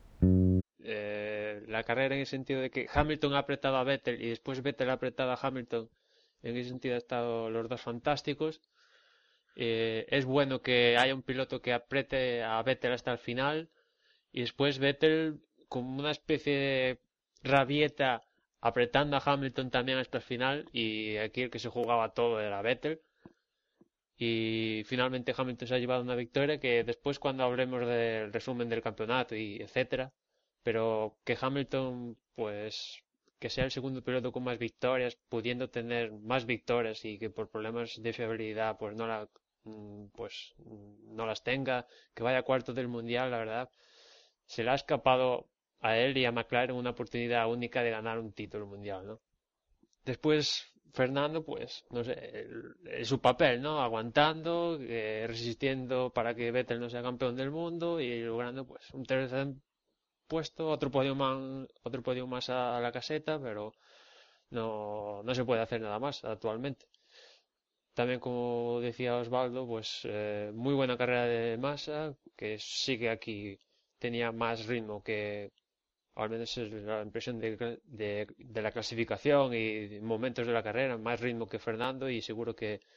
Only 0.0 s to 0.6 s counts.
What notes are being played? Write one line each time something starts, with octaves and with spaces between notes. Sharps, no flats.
F#2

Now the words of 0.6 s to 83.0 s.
eh, la carrera en el sentido de que Hamilton ha apretado a Vettel y después Vettel ha apretado a Hamilton, en ese sentido han estado los dos fantásticos. Eh, es bueno que haya un piloto que apriete a Vettel hasta el final y después Vettel como una especie de rabieta apretando a Hamilton también hasta el final y aquí el que se jugaba todo era Vettel y finalmente Hamilton se ha llevado una victoria que después cuando hablemos del resumen del campeonato y etcétera pero que Hamilton pues que sea el segundo piloto con más victorias pudiendo tener más victorias y que por problemas de fiabilidad pues no la mm, pues no las tenga que vaya cuarto del mundial la verdad se le ha escapado a él y a McLaren una oportunidad única de ganar un título mundial no después Fernando, pues, no sé, su papel, ¿no? Aguantando, eh, resistiendo para que Vettel no sea campeón del mundo y logrando, pues, un tercer puesto, otro podio más, otro podio más a, la caseta, pero no, no se puede hacer nada más actualmente. También, como decía Osvaldo, pues, eh, muy buena carrera de masa, que sigue aquí tenía más ritmo que, al menos es la impresión de, de, la clasificación y momentos de la carrera, más ritmo que Fernando y seguro que,